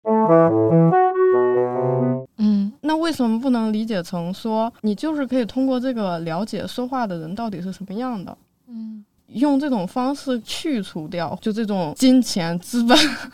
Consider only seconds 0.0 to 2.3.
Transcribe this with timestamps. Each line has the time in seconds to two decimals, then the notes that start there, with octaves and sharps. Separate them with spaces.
0.06 A3
0.28 E3
0.49 A2
0.70 E3
0.91 F#4
1.12 F#4
1.34 B2
1.55 B2
1.76 C3
1.97 B3